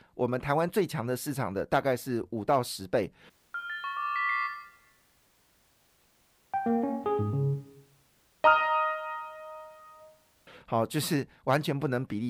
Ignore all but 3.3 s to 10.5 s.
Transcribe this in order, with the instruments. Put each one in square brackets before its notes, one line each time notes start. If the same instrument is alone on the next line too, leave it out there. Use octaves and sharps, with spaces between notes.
[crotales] F6
A6
C#6
D6
B6
C7
[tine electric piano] G5
A#3
C#4
G#4
G#2
C#3
[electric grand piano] D#5 A#5 D#6 F6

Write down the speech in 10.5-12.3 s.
好，就是完全不能比例。